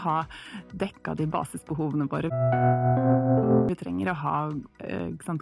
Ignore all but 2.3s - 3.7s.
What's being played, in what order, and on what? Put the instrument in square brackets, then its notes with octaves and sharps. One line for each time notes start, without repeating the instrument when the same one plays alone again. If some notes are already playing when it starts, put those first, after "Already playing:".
Already playing: [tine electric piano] B2 E5
B2 F#5
C4 C5
A4
A3 G4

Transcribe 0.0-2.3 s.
ha dekka de basisbehovene våre.